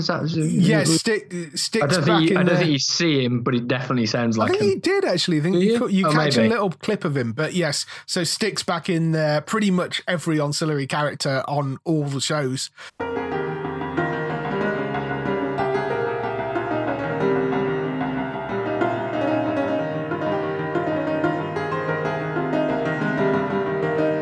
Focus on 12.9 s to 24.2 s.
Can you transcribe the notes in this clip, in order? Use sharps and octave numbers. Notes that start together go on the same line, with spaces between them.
F2 A#4
F2 G#4
D#3 G4
D#3
F2
F2
D#3 F4
D#3
C#2 A#3
C#2
G3
C#3 G#3
C#3
C#2
C#2
C#3 G3
C#3
C2 G4
C2 G#4
A#2 A#4
A#2
C2 G4
C2
A#2 F4
A#2 D#4
C#2 C#4
C#4
D#3
A#3
C3 G3
C#2
C#2 G3
D#3
C3
C#2
C2
C2
A#2 G3
A#2 D#4
C2 F4
C2
A#2 D#4
C#4
A#2 D#4
G2 D#4
C#4
G2
D#4
D#3
D#3
G2 F4
D#4
G2
G4
D#3
D#3
G2 F4
D#4
G2
C#4
D#3 D#4
D#3 F4
G2
G2 G#4
D#3 C5
D#3 A#4
C2 G#4
D#3
C3 F4
C2 D#4
C2 A#3
D#3
C3 G#3
C2 G3
G2 G3
G2 G3
D#3
D#3 A#3
D#4